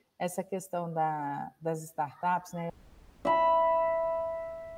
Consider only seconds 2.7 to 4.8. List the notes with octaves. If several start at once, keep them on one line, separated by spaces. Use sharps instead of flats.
E5 B5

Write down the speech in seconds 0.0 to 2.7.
essa questão da, das startups, né?